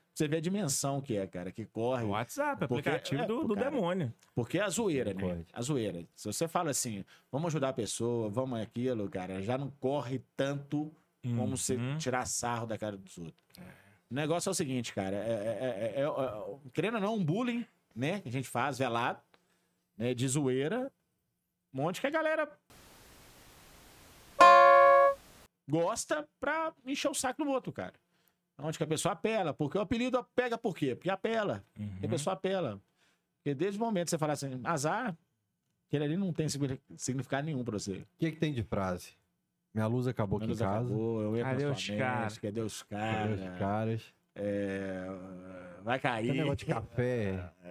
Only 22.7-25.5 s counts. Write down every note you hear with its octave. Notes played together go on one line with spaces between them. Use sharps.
F4 C#5